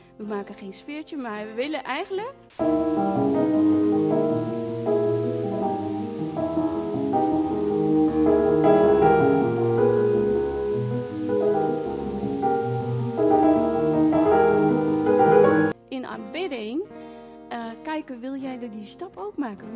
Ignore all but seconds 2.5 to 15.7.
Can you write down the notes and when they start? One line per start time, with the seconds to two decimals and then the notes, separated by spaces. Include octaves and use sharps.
2.59 D#2 E4
2.78 D#2
2.97 G3
3.15 C#3
3.34 B3 D#4
3.54 G#2
3.72 G#3
3.92 D#3
4.10 A#3 E4
4.29 A#2
4.48 A#2
4.67 A#3
4.86 A#2 E4 G#4
5.05 A#2
5.23 B3
5.43 G3
5.52 E4
5.61 G#2 D#4 G4
5.80 G#2
6.00 A#3
6.19 E3
6.37 E2 E4
6.57 E2
6.75 G#3
6.94 C#3
7.13 B3 D#4 G4
7.31 E2
7.51 G#3
7.70 D#3
7.88 D#2
8.08 D#2
8.26 A#3 E4 G#4
8.45 D#3
8.64 G3 E4 G#4
8.83 C#2
9.01 E3 G4 A#4
9.20 C#3
9.40 A#2
9.58 A#2
9.78 B3 G#4 B4
9.96 G#3
10.15 C#2
10.35 C#2
10.54 G#3
10.72 B2
10.91 B3
11.09 G#2
11.29 G#3 G#4 B4
11.41 E4 G#4
11.48 D#3
11.53 G4 A#4
11.66 B3
11.86 C#2
12.05 G3
12.23 C#3
12.42 A#3 G4 A#4
12.62 B2
12.80 B2
12.99 A#3
13.18 D#2 E4 G#4
13.30 D#4 G4
13.36 D#2
13.43 E4
13.55 A#3
13.75 D#3
13.93 E2 D#4
14.12 E2 E4
14.26 G#4
14.31 G#3 G4 A#4
14.50 D#3
14.68 B3
14.88 G#2
15.06 G#3 G#4 B4
15.19 G4 A#4
15.26 E3
15.31 G#4 B4
15.44 G#2 A#4 C#5